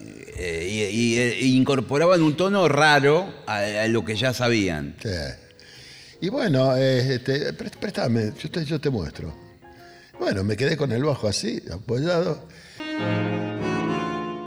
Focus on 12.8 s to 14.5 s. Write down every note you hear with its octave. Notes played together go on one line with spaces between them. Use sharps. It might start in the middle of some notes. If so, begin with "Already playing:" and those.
Already playing: D#4
A2 F3 G#3
D#4
D2 C#3 E3 F#4
F4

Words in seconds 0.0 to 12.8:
Eh, y, y- e incorporaban un tono raro a, a lo que ya sabían. Sí. Y bueno, eh, este, préstame, yo te, yo te muestro. Bueno, me quedé con el bajo así, apoyado.